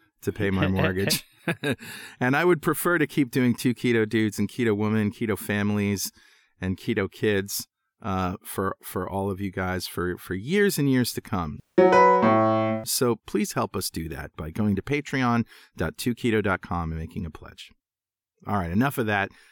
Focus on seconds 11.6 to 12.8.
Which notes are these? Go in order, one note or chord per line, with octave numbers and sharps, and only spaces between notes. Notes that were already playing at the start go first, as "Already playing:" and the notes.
F#3
B4
A2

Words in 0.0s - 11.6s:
to pay my mortgage. and I would prefer to keep doing two keto dudes and keto women, keto families, and keto kids uh, for for all of you guys for for years and years to come.